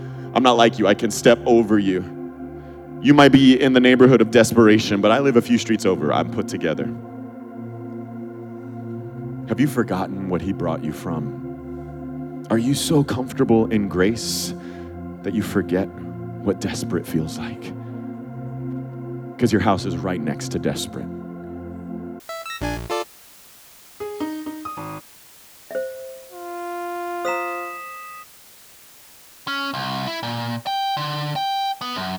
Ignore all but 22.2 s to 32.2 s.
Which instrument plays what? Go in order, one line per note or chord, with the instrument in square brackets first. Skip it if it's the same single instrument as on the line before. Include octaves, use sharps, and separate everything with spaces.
[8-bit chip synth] E5
E6 A#6
A#1 D4 G#5
A#1
F4 A4 D5
[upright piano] G#4
D#4
D#4
D#6
G#1
[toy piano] C5 E5
[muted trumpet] F4
[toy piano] C5 A#5 [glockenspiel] D#6 B6 E7
[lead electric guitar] C#4
C2
E4
A#2
G5
D3
G5
B3
F#2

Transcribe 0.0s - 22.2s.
I'm not like you. I can step over you. You might be in the neighborhood of desperation, but I live a few streets over. I'm put together. Have you forgotten what he brought you from? Are you so comfortable in grace that you forget what desperate feels like? Because your house is right next to desperate.